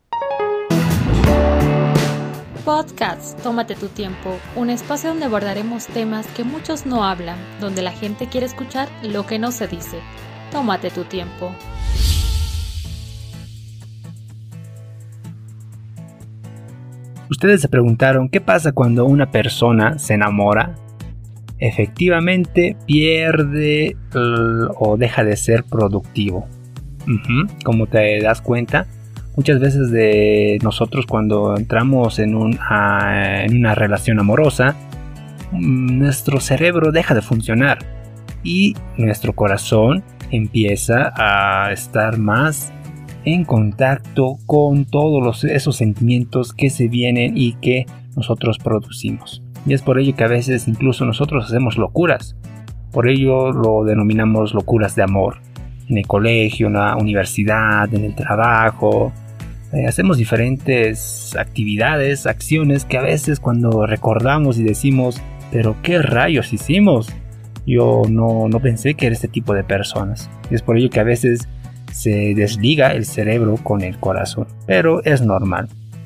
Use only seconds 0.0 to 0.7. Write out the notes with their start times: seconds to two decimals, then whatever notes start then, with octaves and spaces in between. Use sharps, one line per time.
0.13 A#5
0.22 C#5
0.31 G#5
0.40 G#4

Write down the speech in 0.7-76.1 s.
Podcast Tómate tu tiempo, un espacio donde abordaremos temas que muchos no hablan, donde la gente quiere escuchar lo que no se dice. Tómate tu tiempo. Ustedes se preguntaron qué pasa cuando una persona se enamora. Efectivamente pierde o deja de ser productivo. Como te das cuenta, muchas veces de nosotros cuando entramos en, un, en una relación amorosa, nuestro cerebro deja de funcionar y nuestro corazón empieza a estar más en contacto con todos esos sentimientos que se vienen y que nosotros producimos. Y es por ello que a veces incluso nosotros hacemos locuras. Por ello lo denominamos locuras de amor. En el colegio, en la universidad, en el trabajo, eh, hacemos diferentes actividades, acciones que a veces cuando recordamos y decimos, pero qué rayos hicimos, yo no, no pensé que era este tipo de personas. Es por ello que a veces se desliga el cerebro con el corazón, pero es normal.